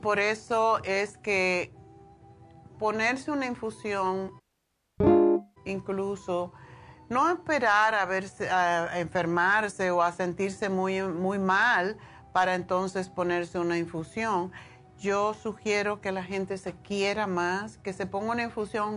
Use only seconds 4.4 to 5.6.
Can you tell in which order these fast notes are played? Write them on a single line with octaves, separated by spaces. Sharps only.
G#3 D4 F4